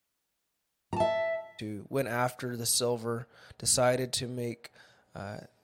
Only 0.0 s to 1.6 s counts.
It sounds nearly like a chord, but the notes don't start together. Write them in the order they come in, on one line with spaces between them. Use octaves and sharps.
A#5 A5 E5